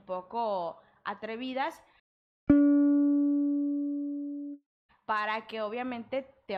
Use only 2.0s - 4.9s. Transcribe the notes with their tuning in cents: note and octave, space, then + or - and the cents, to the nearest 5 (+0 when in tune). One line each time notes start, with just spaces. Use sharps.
D4 -40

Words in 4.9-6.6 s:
para que obviamente te